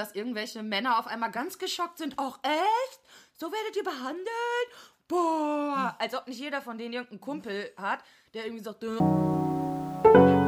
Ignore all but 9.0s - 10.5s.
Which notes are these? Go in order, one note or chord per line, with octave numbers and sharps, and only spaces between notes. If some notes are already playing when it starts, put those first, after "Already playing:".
Already playing: F#2 D#3 F#3
A4
F#2 C#3 F#3 B4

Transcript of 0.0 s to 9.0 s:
dass irgendwelche Männer auf einmal ganz geschockt sind? Auch echt? So werdet ihr behandelt? Boah. Als ob nicht jeder von denen irgendeinen Kumpel hat, der irgendwie sagt, "Äh,